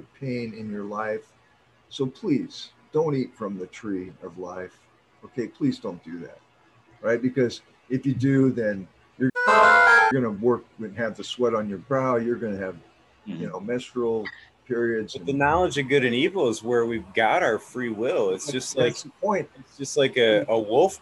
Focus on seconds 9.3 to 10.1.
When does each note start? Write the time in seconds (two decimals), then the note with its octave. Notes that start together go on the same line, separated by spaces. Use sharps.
9.36 B4
9.47 G#3 A3 C5 E6
9.62 B4 F5
9.86 A#4 G5 G#5
9.97 A4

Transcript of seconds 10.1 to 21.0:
going to work and have the sweat on your brow. You're going to have you know, menstrual periods. But the knowledge of good and evil is where we've got our free will. It's just like That's the point. it's just like a, a wolf